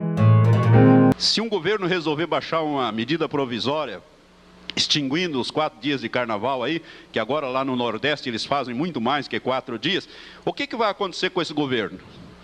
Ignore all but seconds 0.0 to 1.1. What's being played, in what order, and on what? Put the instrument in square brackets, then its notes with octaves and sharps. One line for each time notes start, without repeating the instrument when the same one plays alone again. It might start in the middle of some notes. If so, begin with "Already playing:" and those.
Already playing: [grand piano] E3 G#3
[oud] A2
A#2
B2
A#2
[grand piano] D#3 G#3 C4